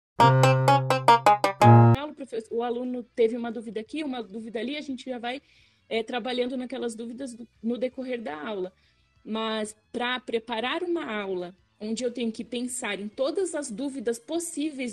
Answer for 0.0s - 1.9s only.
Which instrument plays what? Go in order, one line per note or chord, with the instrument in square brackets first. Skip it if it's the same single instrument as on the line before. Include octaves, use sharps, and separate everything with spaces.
[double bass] C3 [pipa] A#3
[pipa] C4
C#4
C4
A#3
G#3
G3
[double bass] A#2 [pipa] G#3